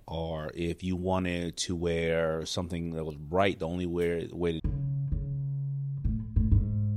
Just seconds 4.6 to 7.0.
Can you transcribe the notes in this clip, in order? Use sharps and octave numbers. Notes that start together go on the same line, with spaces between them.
C#3
C#3
A2
A2
G#2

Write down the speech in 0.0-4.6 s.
Or if you wanted to wear something that was bright, the only way, way to